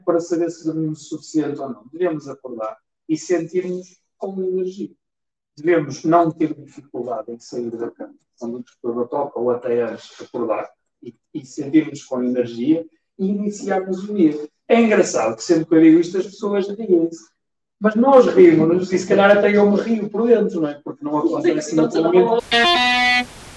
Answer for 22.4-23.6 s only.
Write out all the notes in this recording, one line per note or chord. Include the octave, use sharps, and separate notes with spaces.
A#3
F4
B3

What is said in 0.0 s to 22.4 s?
para saber se dormimos suficiente ou não? Devemos acordar e sentirmos com energia. Devemos não ter dificuldade em sair da cama quando o despertador toca ou até antes acordar e, e sentirmos com energia e iniciarmos o dia. É engraçado que sempre que eu digo isto as pessoas riem-se. Mas nós rimos e se calhar até eu me rio por dentro, não é? Porque não acontece naturalmente